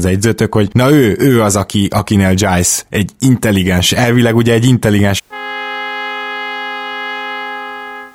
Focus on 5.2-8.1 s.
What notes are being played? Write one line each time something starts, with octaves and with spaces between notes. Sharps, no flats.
C4 G#4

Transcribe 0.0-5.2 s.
egyzőtök, hogy na ő, ő az, aki, akinél Giles egy intelligens, elvileg ugye egy intelligens,